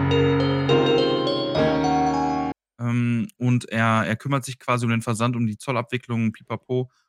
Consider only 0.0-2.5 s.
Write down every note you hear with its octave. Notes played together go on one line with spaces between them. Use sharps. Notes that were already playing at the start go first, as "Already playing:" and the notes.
Already playing: F#1 F#2 C#3
A#4
C5
C3 D#3 G#3 C4 F4 A#4
A#4
C5
C#5
D#2 D#3 A#3 C#4 D#5
F#5
F#5
G#5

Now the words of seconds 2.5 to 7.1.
Ähm, und er, er kümmert sich quasi um den Versand, um die Zollabwicklung, pipapo,